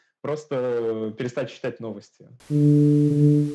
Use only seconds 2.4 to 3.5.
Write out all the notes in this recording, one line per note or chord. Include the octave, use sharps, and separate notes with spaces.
D3
D3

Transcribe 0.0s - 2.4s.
просто перестать читать новости.